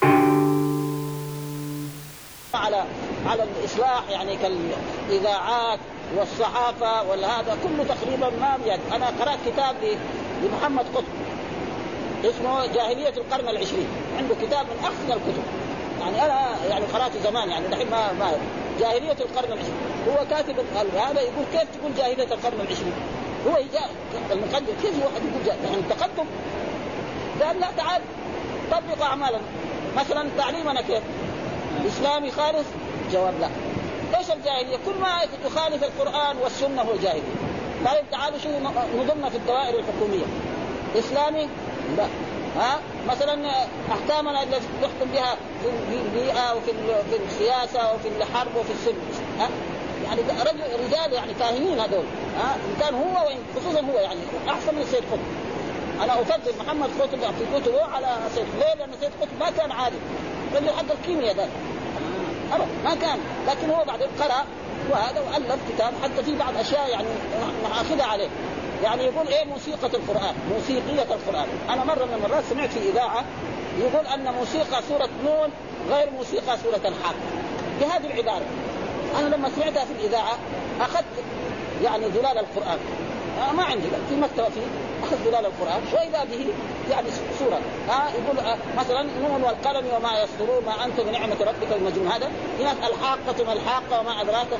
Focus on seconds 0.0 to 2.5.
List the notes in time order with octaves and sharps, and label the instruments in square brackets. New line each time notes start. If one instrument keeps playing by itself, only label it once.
[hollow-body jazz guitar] D3 F#4 G4 G#5 C6